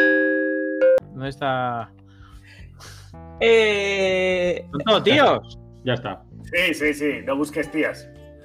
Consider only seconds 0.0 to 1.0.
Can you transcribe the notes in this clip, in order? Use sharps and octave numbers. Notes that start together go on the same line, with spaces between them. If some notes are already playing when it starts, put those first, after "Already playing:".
Already playing: D#4 G4 C5 G#6
C5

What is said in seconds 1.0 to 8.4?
¿Dónde está? Eh, ¡Son todos tíos! Ya está. Sí, sí, sí, no busques tías.